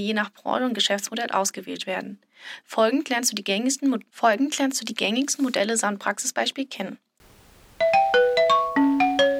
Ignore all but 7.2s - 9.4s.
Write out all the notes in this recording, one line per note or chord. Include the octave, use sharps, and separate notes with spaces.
E5
G5
B4
E5
C#6
C#4
F#5
C#5